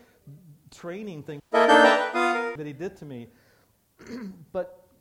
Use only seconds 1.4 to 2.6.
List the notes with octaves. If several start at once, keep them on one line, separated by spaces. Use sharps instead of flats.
A#3 E4 A4 A#4 D#5 E5
A#3 D4 D#4 A4 G6
B4 D5 E5 G5 A5 A#5
B4
B3 F4 F5 D#6
A#4